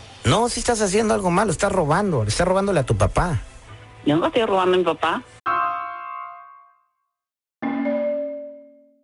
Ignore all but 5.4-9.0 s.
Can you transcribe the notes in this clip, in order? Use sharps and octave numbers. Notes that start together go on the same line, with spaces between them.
F5 C6 C#6 D#6 E6 G6
A#3 C#4
D5